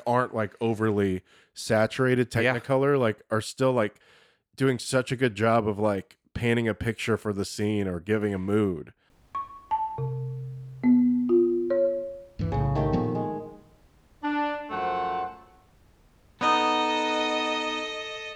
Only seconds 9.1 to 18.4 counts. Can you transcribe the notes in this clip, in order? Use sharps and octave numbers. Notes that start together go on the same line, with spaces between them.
C#6
A5
C3
B3
F4
C#5
D2 G2 E3
B1 A2 C#3
D#3 A3 G4
A#2 F3 B3
G#3
D4
F#2 F3 A3 C5 F#5
B3 D#4 A4 D#5